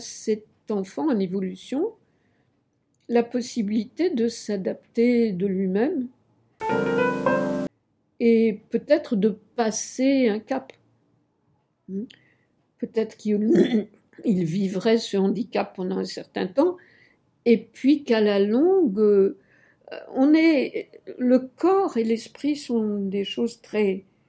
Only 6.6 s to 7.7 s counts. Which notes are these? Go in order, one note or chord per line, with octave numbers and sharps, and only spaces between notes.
A4
F2 D3 G3 C4 A#4
A#4
B4
F2 D3 G3 C4 C5